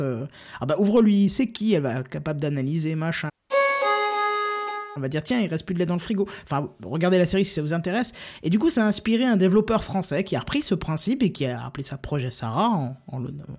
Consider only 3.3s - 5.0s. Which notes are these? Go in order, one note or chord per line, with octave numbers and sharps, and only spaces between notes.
C#5
G#4
G#4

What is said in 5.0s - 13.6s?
Elle va dire tiens, il reste plus de lait dans le frigo. Enfin, regardez la série si ça vous intéresse. Et du coup, ça a inspiré un développeur français qui a repris ce principe et qui a appelé ça Projet Sarah